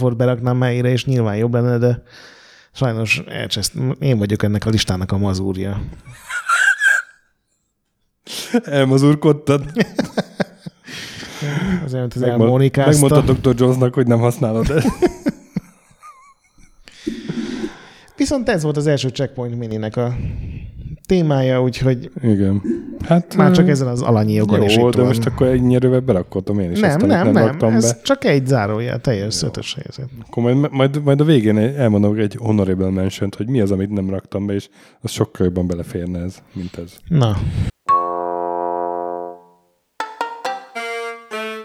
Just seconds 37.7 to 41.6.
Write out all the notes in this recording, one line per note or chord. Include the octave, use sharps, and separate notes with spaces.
F2 C#6
A4
A#4
G3 C4 G4
A#3
A3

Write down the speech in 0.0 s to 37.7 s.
War beraknám helyére, és nyilván jobb lenne, de sajnos elcseszt. Én vagyok ennek a listának a mazúrja. elmazurkodtad. Azért, mint az Megmond- elmonikázta. Megmondta Dr. Jonesnak, hogy nem használod el. Viszont ez volt az első Checkpoint Mininek a témája, úgyhogy Igen. Hát, már csak ezen az alanyi jogon is Jó, itt de van. most akkor egy nyerővel berakodom én is nem, azt, amit nem, nem, nem, ez be. csak egy zárójel, teljes ötös helyzet. Akkor majd, majd, majd a végén elmondom egy honorable mention hogy mi az, amit nem raktam be, és az sokkal jobban beleférne ez, mint ez. Na,